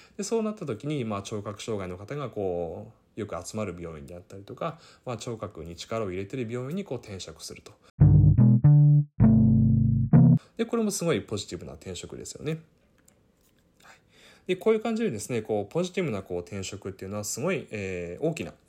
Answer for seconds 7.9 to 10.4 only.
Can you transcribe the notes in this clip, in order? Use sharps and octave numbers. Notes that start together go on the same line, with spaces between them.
B1 G2 D3 D#3
B2 G#3
D3
G#1 C3 A3
C3 E3 A#3 B3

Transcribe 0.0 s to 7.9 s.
で、そうなった時に、まあ、聴覚障害の方がこう、よく集まる病院であったりとか、まあ、聴覚に力を入れてる病院にこう転職すると。